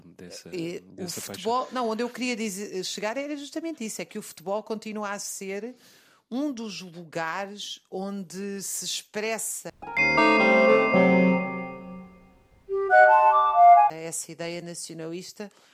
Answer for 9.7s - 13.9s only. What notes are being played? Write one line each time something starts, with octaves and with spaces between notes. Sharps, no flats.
A#4 G#5
D#2 C#4 C5 F5 C7 D#7
A3 D#4 D6
G3 C4
D#3 A3 C4 C#6
C3 F#3 G5
G4
D#5 F#5 F#6
A5 C6
D6
F5
G#5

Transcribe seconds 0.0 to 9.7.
dessa, e, dessa o futebol, paixão. Não, onde eu queria dizer, chegar era justamente isso: é que o futebol continua a ser um dos lugares onde se expressa